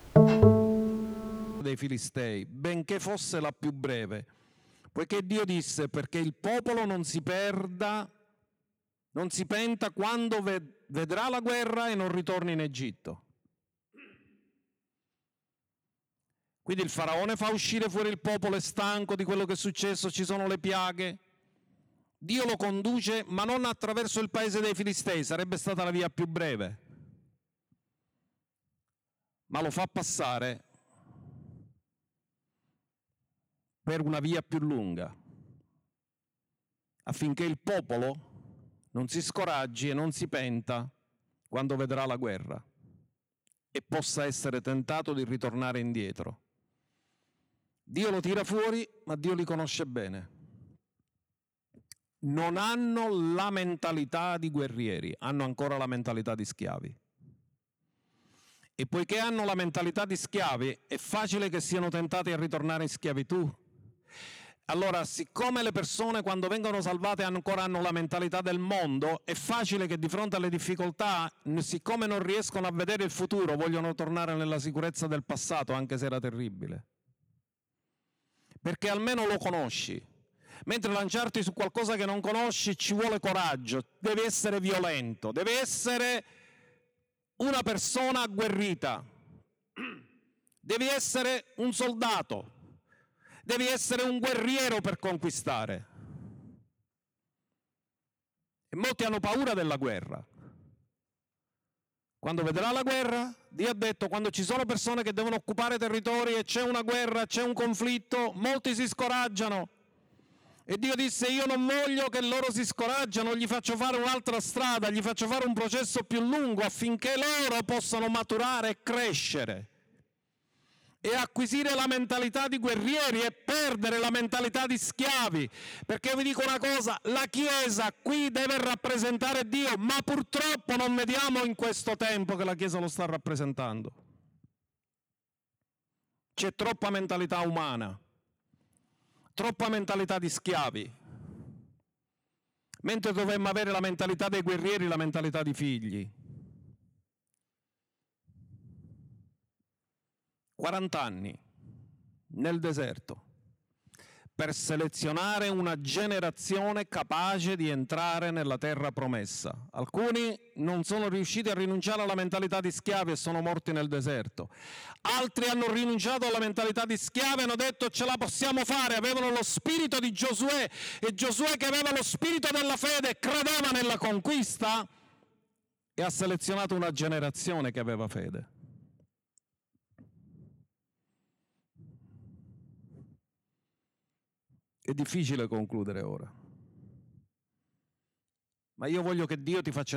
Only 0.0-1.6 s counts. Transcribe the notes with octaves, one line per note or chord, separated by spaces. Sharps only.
D#3 A3
G#2 A3